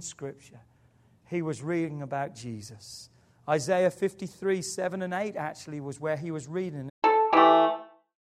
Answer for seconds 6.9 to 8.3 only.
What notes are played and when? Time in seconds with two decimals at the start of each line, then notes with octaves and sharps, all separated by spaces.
7.04 A4
7.33 E3 A3 G4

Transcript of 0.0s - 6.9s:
Scripture, he was reading about Jesus. Isaiah 53, 7 and 8 actually was where he was reading.